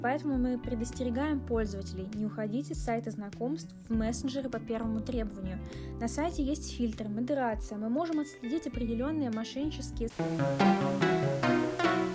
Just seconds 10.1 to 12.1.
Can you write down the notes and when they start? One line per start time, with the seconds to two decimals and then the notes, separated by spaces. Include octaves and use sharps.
10.19 E3
10.39 C#3
10.59 G3 F4 G4
10.81 C#3
11.01 E3 E4 F#4
11.22 C#3
11.43 B2 D#4 F4
11.63 B2
11.79 F4
11.84 F#3 E4 F#4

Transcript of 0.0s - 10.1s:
поэтому мы предостерегаем пользователей, не уходите с сайта знакомств в мессенджеры по первому требованию. На сайте есть фильтр, модерация, мы можем отследить определенные мошеннические